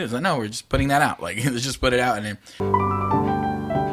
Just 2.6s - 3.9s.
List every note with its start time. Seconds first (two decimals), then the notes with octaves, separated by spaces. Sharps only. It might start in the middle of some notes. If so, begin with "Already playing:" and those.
Already playing: G1 G2 D3 G3
2.74 B5
2.80 D6
2.91 E6
3.01 D6
3.11 D2 D3 G3 A5
3.28 G5
3.43 G5
3.70 E5
3.75 D3 G3 G5